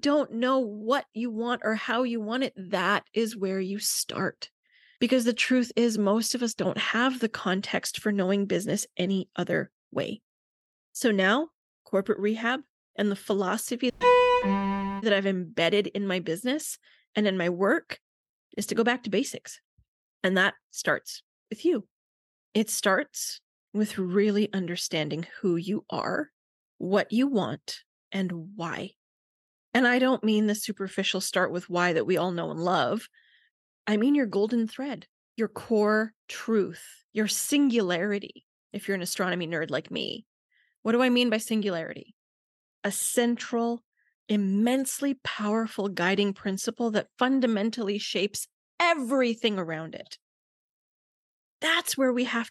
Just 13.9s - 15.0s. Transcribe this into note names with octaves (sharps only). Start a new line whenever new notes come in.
B4
G3